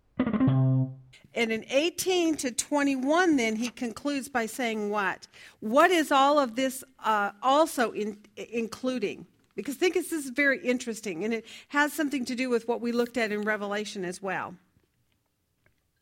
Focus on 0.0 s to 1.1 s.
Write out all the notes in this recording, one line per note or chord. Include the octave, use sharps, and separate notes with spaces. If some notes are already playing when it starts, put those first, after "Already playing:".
B3
A#3
G#3
C4
C3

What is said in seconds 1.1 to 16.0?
And in 18 to 21, then he concludes by saying, What? What is all of this uh, also in, including? Because I think this is very interesting, and it has something to do with what we looked at in Revelation as well.